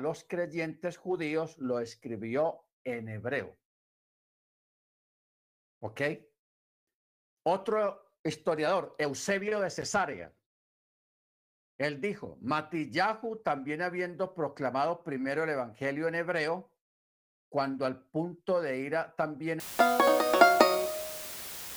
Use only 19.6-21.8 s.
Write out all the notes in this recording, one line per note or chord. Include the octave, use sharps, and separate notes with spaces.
B3 F5
C#5
D#4
D#5
F#3
F5
F#3 D#5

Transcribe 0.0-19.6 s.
los creyentes judíos, lo escribió en hebreo. ¿Ok? Otro historiador, Eusebio de Cesarea, él dijo, Matillahu también habiendo proclamado primero el Evangelio en hebreo, cuando al punto de ir también